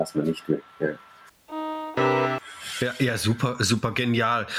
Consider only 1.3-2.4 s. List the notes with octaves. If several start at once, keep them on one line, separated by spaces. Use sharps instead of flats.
D#4
C3 D4 G4 A#4 B4 E5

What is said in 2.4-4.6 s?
Ja, ja, super, super genial.